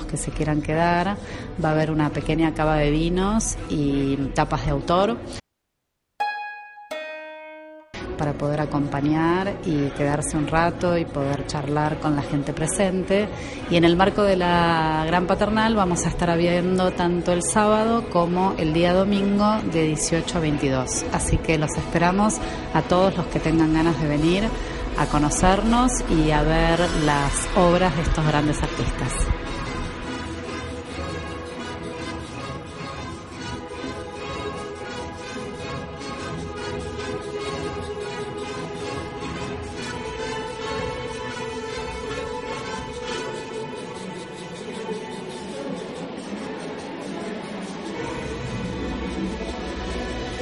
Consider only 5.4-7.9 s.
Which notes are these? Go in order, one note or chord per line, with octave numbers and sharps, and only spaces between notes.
G#5
D#4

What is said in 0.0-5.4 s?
que se quieran quedar va a haber una pequeña cava de vinos y tapas de autor